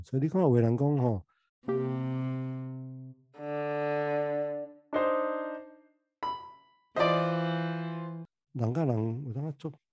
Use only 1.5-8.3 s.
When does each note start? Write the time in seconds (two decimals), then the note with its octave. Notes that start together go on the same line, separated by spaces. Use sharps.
1.68 C3 A#3 G4
3.39 D3
4.93 D4 D#4 C5
6.23 B5
6.96 E3 F4 C5 D5 D#5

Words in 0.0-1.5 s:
所以你看有人讲吼，